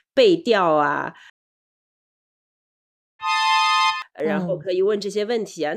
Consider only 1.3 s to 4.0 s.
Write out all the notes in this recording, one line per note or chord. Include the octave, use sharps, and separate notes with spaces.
A5 C6 D#6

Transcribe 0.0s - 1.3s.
背调啊，